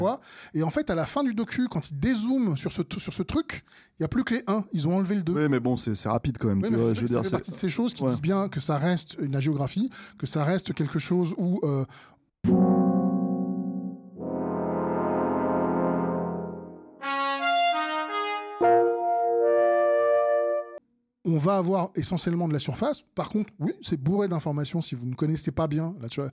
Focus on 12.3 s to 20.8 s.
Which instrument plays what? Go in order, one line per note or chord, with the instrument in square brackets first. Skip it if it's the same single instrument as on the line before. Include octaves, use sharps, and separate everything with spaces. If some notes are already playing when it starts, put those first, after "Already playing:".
[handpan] F#3 G3 A#3 C4 F#4
[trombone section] F2 C3 F3 G#3 B3 D#4
[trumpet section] C#4
F5
D#4
G#4
[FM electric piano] F4 A#4 F5
[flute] D5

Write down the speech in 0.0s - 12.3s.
fois. Et en fait, à la fin du docu, quand il dézoome sur ce, sur ce truc, il y a plus que les 1. Ils ont enlevé le 2. Oui, mais bon, c'est rapide quand même. Oui, tu vois, ça je veux fait dire, c'est- partie de ces choses qui Ouais. disent bien que ça reste une géographie, que ça reste quelque chose où euh,